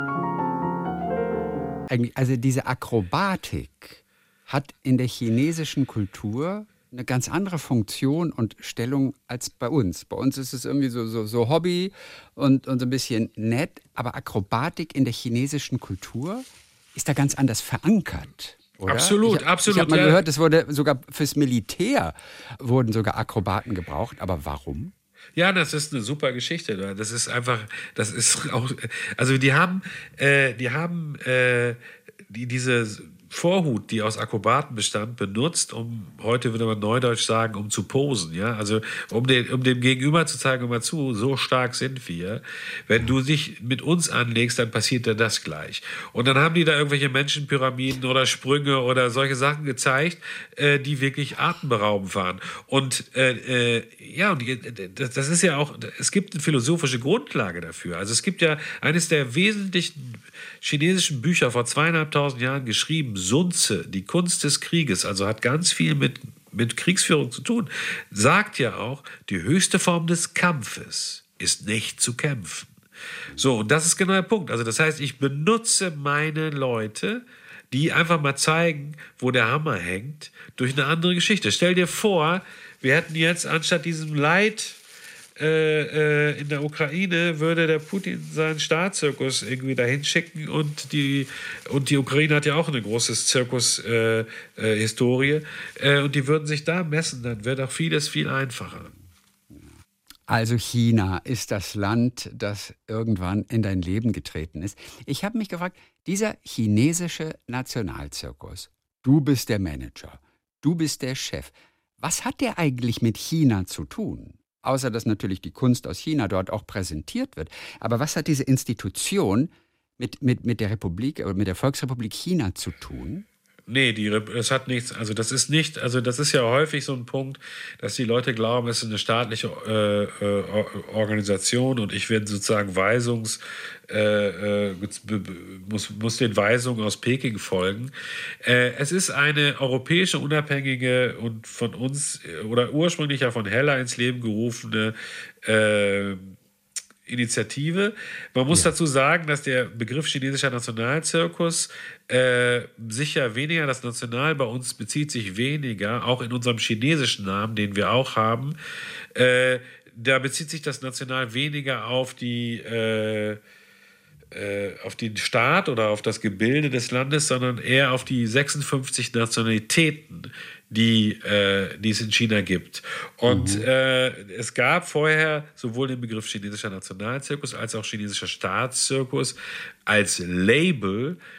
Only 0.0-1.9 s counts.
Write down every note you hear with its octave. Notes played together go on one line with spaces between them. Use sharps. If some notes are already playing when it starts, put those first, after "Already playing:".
Already playing: C#3 F6
C#6
F3
A#5
C4 A5
F3 A#5
D#2 F#5
F5
A3 C5
A#4
D#2 A4
C#3